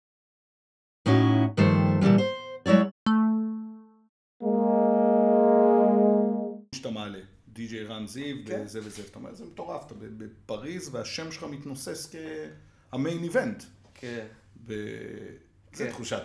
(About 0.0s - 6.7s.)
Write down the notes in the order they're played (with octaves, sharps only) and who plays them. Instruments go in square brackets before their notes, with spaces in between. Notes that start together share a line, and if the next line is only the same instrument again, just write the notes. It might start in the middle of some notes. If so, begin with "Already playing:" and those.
[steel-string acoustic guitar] A2 B3 C#4 D#4 E4 F#4
G2 D#3 F3 A3 C5
A#2 D3 E3 G3 G#3
C5
F#3 G#3 E4 C#5 D5
[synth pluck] A3
[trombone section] G#3 A#3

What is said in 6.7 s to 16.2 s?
שאתה מעלה, די.ג'יי רן זיו כן. וזה וזה, אתה אומר, זה מטורף, אתה בפריז והשם שלך מתנוסס כה main event. כן. זה כן. תחושה